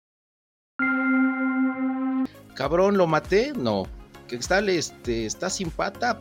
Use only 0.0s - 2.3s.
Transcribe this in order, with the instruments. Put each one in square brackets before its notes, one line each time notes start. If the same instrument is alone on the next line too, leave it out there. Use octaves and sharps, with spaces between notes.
[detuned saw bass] C4 [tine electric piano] F6 C7